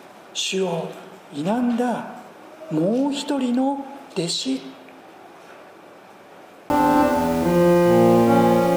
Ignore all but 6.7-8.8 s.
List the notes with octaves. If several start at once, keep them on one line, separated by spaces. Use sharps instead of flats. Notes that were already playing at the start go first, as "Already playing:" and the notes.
Already playing: E2 C4 D4
E2
F3
A#2
F3 C#4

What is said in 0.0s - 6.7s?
主を否んだ。もう一人の弟子。